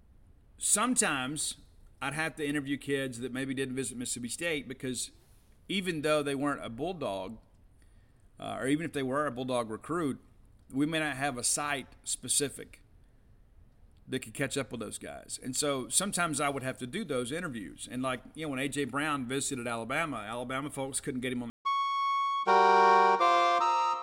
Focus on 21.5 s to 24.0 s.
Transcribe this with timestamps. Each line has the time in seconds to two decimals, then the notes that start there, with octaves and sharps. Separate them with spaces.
21.66 C#6
22.47 G3 F#4 A#4 G5
23.20 F4 C5 C6 D6
23.60 A#5 D#6 E6